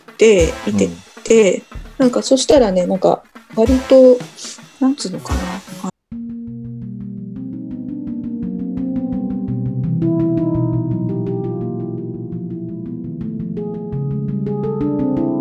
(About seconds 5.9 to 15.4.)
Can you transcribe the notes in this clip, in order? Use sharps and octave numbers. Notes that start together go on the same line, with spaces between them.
A#3
A#3
B2
B2
G3
G3
F3
C4
D#4
B3
D4
A#3
A#3
F#3
C4
C4
B3
G3
G3
B2
C3
E3
E4
E4
D#4
B2
A#2
F#3
G4
G4
F4
A#3
E4
G4
A#2
F3
E4
G#3
B3
D#3
A3
F3
G#4
G#4
C#3
G#3
G3
G#4
A4
D4
C4
E4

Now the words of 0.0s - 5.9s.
て見てて、なんかそしたらねなんか割となんつうのかな？